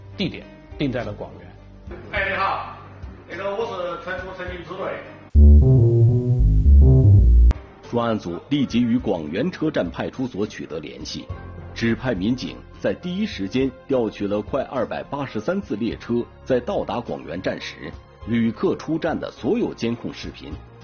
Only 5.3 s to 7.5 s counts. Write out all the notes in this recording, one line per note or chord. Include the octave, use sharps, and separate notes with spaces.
D2
C3
A#2
B2
G#1
C#2
C3
G2
A#1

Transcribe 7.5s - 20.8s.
专案组立即与广元车站派出所取得联系，指派民警在第一时间调取了快二百八十三次列车在到达广元站时旅客出站的所有监控视频。